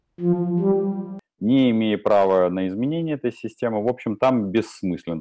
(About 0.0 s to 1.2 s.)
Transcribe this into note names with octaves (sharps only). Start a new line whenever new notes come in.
F3
G3